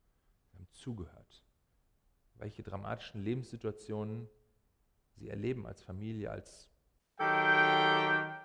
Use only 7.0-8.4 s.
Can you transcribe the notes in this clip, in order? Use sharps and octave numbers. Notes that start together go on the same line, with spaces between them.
D#3 F#3 G4 A4 G5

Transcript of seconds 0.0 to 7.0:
wir haben zugehört. Welche dramatischen Lebenssituationen sie erleben als Familie, als